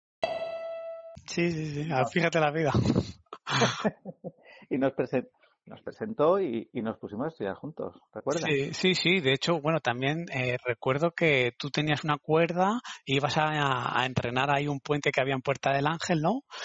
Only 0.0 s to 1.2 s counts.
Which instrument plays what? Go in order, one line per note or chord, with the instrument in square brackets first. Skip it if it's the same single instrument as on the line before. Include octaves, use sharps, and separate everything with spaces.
[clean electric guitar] E5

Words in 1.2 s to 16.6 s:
Sí, sí, sí, fíjate la vida. y nos, nos presentó y, nos pusimos a estudiar juntos, ¿recuerdas? Sí, sí, sí. De hecho, bueno, también eh, recuerdo que tú tenías una cuerda y ibas a, entrenar ahí un puente que había en Puerta del Ángel, ¿no?